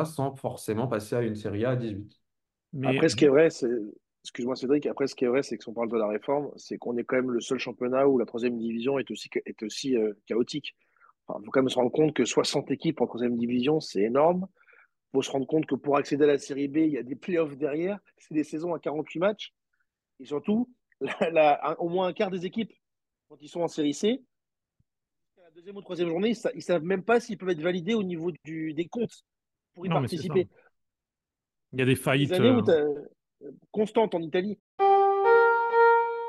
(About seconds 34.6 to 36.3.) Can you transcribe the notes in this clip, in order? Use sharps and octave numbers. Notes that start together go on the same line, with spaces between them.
G4
A#4
A#4